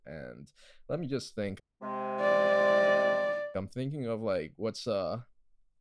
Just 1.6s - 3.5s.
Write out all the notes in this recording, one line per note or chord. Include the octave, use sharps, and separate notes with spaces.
C3 G#3
D5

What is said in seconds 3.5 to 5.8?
I'm thinking of like what's uh